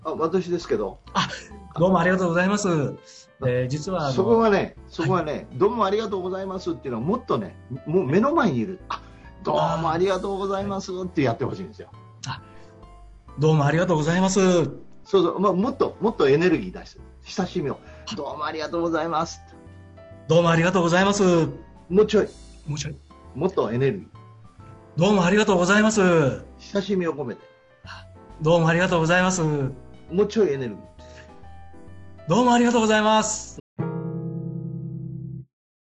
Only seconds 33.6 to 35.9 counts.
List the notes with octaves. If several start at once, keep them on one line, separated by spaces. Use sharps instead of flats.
C2 E3 F3 G#4 A#4